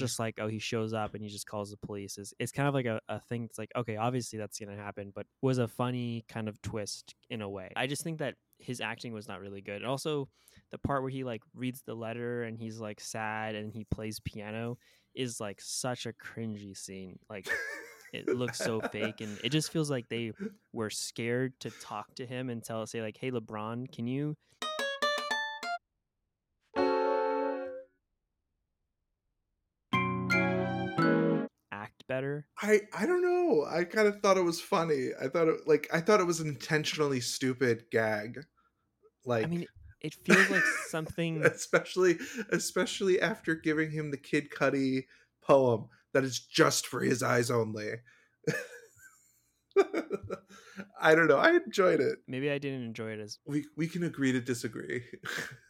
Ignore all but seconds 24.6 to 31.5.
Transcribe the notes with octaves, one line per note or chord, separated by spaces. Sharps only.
D#5
C#5
D5
D5
A5
F5
C#4 F#4 A4 C5
F#2 B2 C6 C7 D7
F#3 E4 G#5 F6 C7 D7
G5
E3 G#3 A#3 B3 C#4 E6 F#6